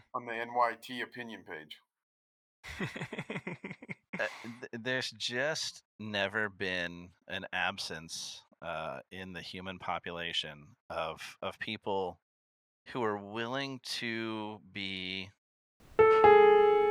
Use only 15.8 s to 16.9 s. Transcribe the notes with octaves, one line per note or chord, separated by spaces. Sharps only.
A4
G#4